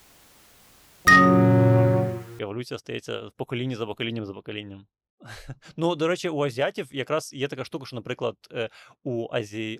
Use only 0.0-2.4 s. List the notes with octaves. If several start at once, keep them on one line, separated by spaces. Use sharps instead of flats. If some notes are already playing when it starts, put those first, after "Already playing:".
F#2 A#2 C#3 F#3 D#6 A#6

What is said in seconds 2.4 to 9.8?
Еволюція стається в поколінні за поколінням за поколінням. Ну, до речі, у азіатів якраз є така штука, що, наприклад, е, у азі...